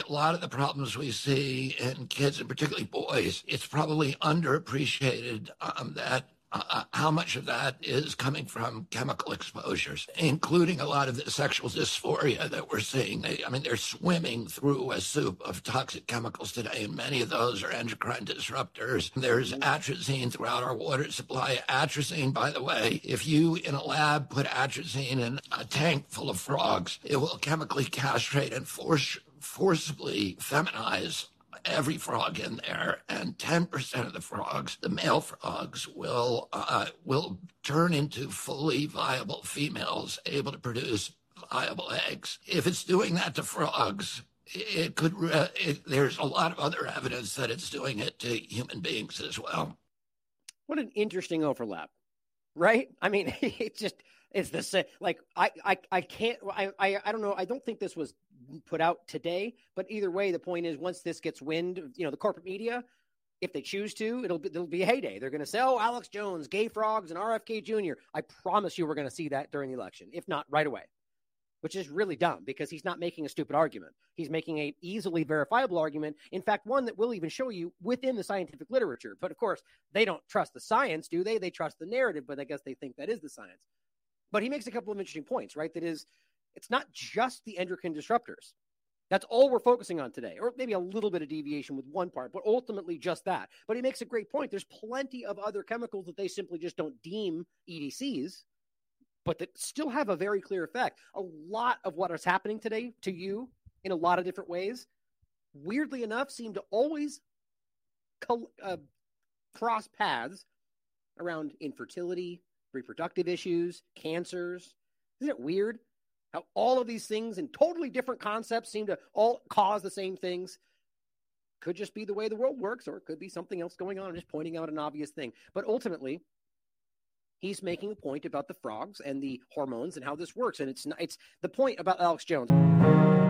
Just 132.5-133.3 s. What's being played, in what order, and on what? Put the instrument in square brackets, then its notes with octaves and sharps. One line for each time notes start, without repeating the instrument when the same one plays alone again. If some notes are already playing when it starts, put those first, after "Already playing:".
Already playing: [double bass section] A2 C#3 [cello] E3
[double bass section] C3 D#3 [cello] F#3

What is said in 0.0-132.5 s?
think a lot of the problems we see in kids and particularly boys, it's probably underappreciated um, that uh, how much of that is coming from chemical exposures, including a lot of the sexual dysphoria that we're seeing. They, I mean, they're swimming through a soup of toxic chemicals today, and many of those are endocrine disruptors. There's atrazine throughout our water supply. Atrazine, by the way, if you in a lab put atrazine in a tank full of frogs, it will chemically castrate and force forcibly feminize every frog in there, and 10% of the frogs, the male frogs, will uh, will turn into fully viable females able to produce viable eggs. If it's doing that to frogs, it could. Uh, it, there's a lot of other evidence that it's doing it to human beings as well. What an interesting overlap, right? I mean, it just it's the same. Like I, I, I can't. I, I, I don't know. I don't think this was put out today. But either way, the point is, once this gets wind, you know, the corporate media, if they choose to, it'll be, it'll be a heyday. They're going to say, "Oh, Alex Jones, gay frogs, and RFK Jr." I promise you, we're going to see that during the election, if not right away. Which is really dumb because he's not making a stupid argument. He's making a easily verifiable argument. In fact, one that will even show you within the scientific literature. But of course, they don't trust the science, do they? They trust the narrative, but I guess they think that is the science. But he makes a couple of interesting points, right? That is, it's not just the endocrine disruptors. That's all we're focusing on today, or maybe a little bit of deviation with one part, but ultimately just that. But he makes a great point. There's plenty of other chemicals that they simply just don't deem EDCs but that still have a very clear effect. A lot of what is happening today to you in a lot of different ways, weirdly enough, seem to always uh, cross paths around infertility, reproductive issues, cancers. Isn't it weird how all of these things and totally different concepts seem to all cause the same things? Could just be the way the world works, or it could be something else going on. I'm just pointing out an obvious thing. But ultimately, he's making a point about the frogs and the hormones and how this works. And it's not, it's the point about Alex Jones.